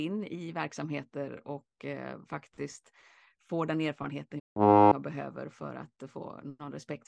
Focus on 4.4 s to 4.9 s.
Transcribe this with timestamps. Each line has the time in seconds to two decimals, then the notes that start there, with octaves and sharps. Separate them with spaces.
4.58 G#2